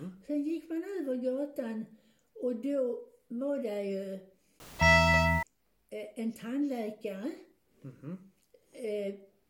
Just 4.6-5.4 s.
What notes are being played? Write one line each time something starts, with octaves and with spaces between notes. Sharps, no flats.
E2 E5 A#5 B6